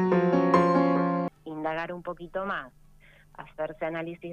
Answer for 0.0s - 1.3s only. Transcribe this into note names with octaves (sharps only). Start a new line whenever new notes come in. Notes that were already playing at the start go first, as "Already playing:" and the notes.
Already playing: F#3
F3
C#4
F3 C6
C#4
F3